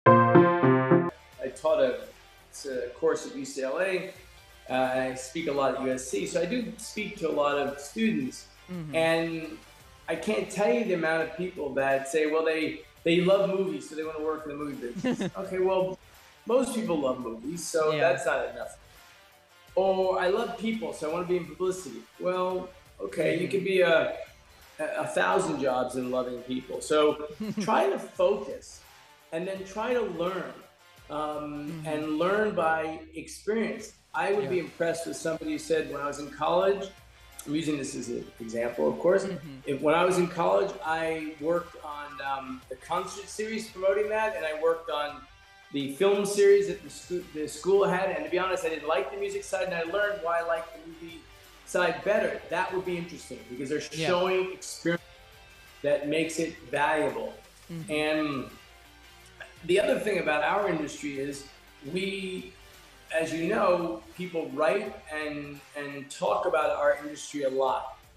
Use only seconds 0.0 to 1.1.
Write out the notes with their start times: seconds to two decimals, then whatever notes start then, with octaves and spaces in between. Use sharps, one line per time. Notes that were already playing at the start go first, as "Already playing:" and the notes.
0.06 A#2 C5 C6
0.35 F3
0.63 C3
0.91 F3